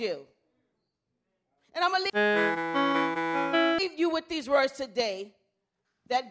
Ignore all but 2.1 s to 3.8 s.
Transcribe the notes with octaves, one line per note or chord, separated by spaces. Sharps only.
G#3
E3
E3
C#4
E3
E3
C#4
E4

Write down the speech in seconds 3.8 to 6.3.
leave you with these words today that